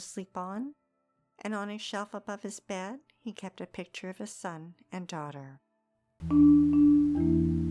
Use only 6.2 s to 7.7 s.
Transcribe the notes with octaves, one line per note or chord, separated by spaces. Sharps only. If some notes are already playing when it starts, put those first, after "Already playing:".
Already playing: E2 E3
D4
D4
E2 E3 A#3 E4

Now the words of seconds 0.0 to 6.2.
sleep on, and on a shelf above his bed, he kept a picture of his son and daughter.